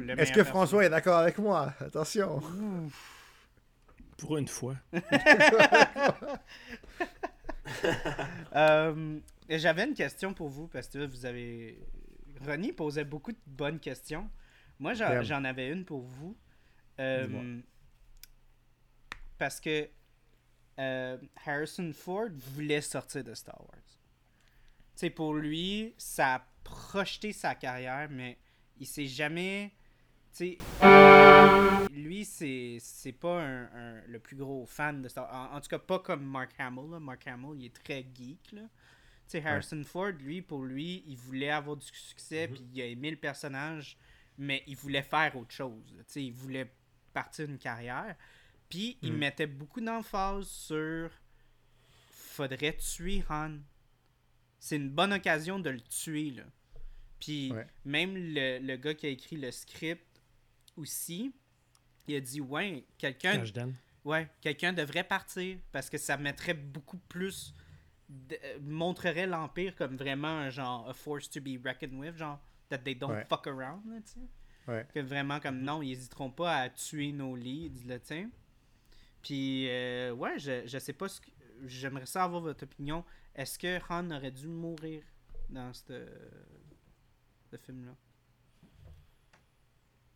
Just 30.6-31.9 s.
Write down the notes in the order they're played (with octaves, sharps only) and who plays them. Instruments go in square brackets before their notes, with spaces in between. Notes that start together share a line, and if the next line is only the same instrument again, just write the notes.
[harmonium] D3 D5 F#5 [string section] G3